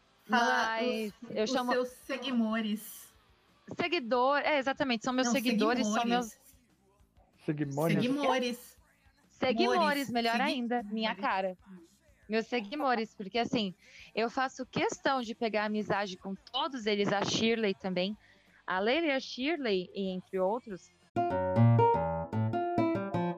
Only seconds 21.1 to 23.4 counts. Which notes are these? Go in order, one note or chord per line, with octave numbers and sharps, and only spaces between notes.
F4
F#2
A#2
A#4
E2
A2
F4
E4
G3
F3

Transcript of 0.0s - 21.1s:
Mas os, eu os chamo. seus seguidores. Seguidor, é, exatamente, são meus Não, seguidores, são meus. Seguimores. Seguimores. Seguimores, melhor Segui... ainda, minha cara. Meus seguidores, porque assim, eu faço questão de pegar amizade com todos eles, a Shirley também. A Leila e a Shirley, entre outros.